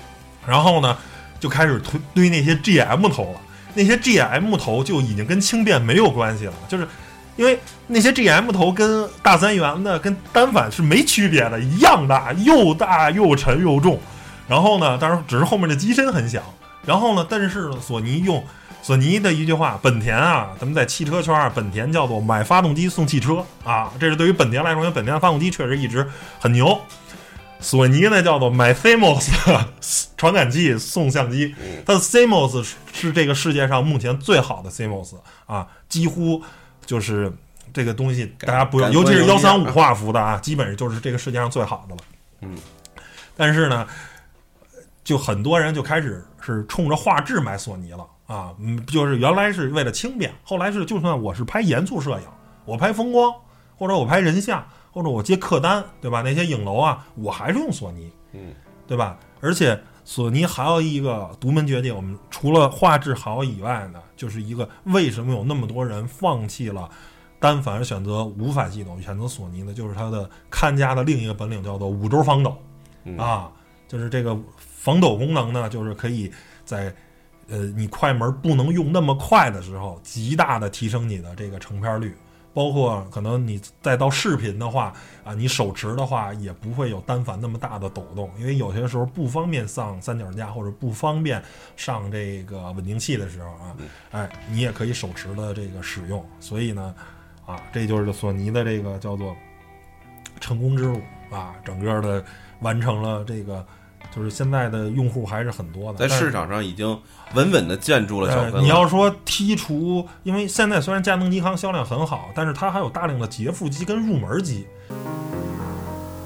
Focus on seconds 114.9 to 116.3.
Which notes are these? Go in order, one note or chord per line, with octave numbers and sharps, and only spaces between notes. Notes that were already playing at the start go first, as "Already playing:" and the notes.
Already playing: C3 G#3
D#3
F2
F1
D#4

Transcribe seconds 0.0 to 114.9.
然后呢，就开始推堆那些 GM 头了。那些 GM 头就已经跟轻便没有关系了，就是 因为那些 GM 头跟大三元的、跟单反是没区别的，一样大，又大又沉又重。然后呢，当然只是后面的机身很小。然后呢，但是呢，索尼用索尼的一句话，本田啊，咱们在汽车圈啊，本田叫做买发动机送汽车啊，这是对于本田来说，因为本田的发动机确实一直很牛。索尼呢叫做买 CMOS 传感器送相机，它的 CMOS 是是这个世界上目前最好的 CMOS 啊，几乎 就是这个东西大家不用，尤其是幺三五画幅的啊，基本上就是这个世界上最好的了。嗯，但是呢，就很多人就开始是冲着画质买索尼了啊，嗯，就是原来是为了轻便，后来是就算我是拍严肃摄影，我拍风光，或者我拍人像，或者我接客单，对吧？那些影楼啊，我还是用索尼，嗯，对吧？而且索尼还有一个独门绝技，我们除了画质好以外呢，就是一个为什么有那么多人放弃了单反而选择无反系统，选择索尼呢？就是它的看家的另一个本领叫做五轴防抖。嗯啊，就是这个防抖功能呢，就是可以在呃你快门不能用那么快的时候，极大的提升你的这个成片率。包括可能你再到视频的话啊，你手持的话也不会有单反那么大的抖动，因为有些时候不方便上三脚架或者不方便上这个稳定器的时候啊，哎，你也可以手持的这个使用。所以呢，啊，这就是索尼的这个叫做成功之路啊，整个的完成了这个，就是现在的用户还是很多的，在市场上已经稳稳的建住了你要说剔除，因为现在虽然佳能、尼康销量很好，但是它还有大量的劫富机跟入门机，